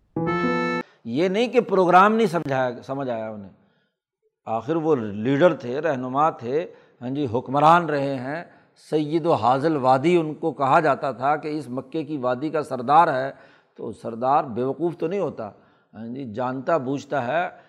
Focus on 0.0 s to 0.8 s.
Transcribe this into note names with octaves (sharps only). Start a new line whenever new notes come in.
E3
F3 A4
B3